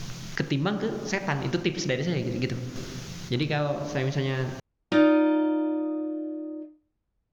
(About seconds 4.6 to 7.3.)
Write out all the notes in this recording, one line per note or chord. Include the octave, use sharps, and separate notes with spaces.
D#4 F4 D5 D#5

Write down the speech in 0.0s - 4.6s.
Ketimbang ke setan itu tips dari saya gitu, gitu. jadi kalau saya misalnya